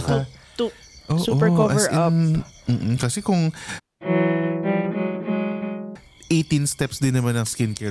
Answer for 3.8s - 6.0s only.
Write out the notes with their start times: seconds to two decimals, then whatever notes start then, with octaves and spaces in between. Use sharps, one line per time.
4.03 E3 F#3
4.64 F3 G3
4.93 F#3 G#3
5.23 F#3 G#3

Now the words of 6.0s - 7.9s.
18 steps din naman ang skincare